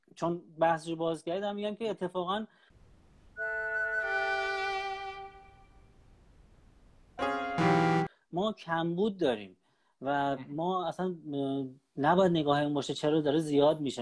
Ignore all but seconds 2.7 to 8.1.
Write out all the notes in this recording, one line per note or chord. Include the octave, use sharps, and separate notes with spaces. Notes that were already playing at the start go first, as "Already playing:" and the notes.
A4 E5 F#6
G4
C4 C#4 G#4 F5
G#2 B2 E3 F#3 G4